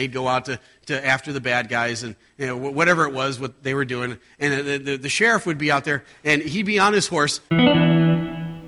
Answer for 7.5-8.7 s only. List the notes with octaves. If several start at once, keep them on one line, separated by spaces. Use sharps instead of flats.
E3
B3
D4
E3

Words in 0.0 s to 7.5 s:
they'd go out to, to after the bad guys, and you know, whatever it was, what they were doing. And the, the, the sheriff would be out there, and he'd be on his horse,